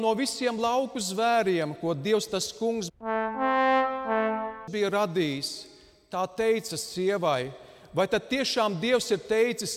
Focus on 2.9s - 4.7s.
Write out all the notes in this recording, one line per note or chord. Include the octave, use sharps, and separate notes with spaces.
A3
C4
A3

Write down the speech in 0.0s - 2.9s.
no visiem lauku zvēriem, ko Dievs tas kungs